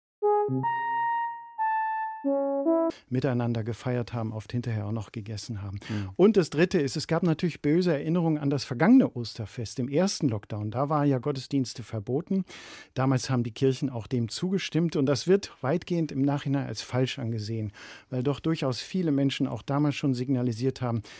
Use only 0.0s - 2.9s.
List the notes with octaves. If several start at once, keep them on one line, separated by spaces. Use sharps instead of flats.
G#4
C3
A#5
A5
C#4
E4